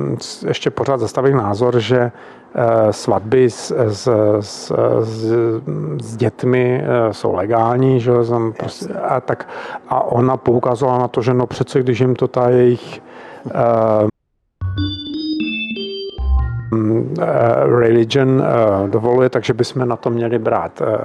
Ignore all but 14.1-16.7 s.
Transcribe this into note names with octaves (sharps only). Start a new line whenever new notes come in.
F#2
D4
D#4
A3
G4
C2
A#2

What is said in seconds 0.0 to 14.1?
ještě pořád zastavili názor, že svatby s, s, s, s, s dětmi jsou legální, že prostě, a, tak, a ona poukazovala na to, že no přece, když jim to ta jejich